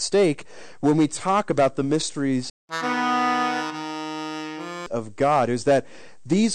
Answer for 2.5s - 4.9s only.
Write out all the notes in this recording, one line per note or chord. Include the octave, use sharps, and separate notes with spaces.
E3
D#3 B3
D#3
F3